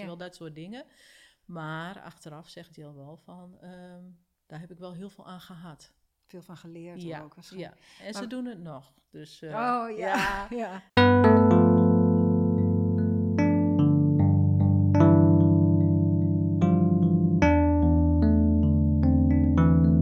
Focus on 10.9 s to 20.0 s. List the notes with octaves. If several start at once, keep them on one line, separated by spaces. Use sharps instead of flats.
G2 B3 B4
A3 A4
A3
F3 F4
F3
D3
G2
A3
F3 D4
D3
G2
G2
D4
E3 G3 E4
E3
G2
G2
F3 G3 F4
E3
E2 D4
E2
A3
D3
E2 C4
D4
E2
E3 E4
A3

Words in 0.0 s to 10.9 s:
je wel, dat soort dingen. Maar achteraf zegt Jill wel van... ehm, daar heb ik wel heel veel aan gehad. Veel van geleerd Ja, ook ja. En ze doen het nog. Dus, eh, Oh ja, ja.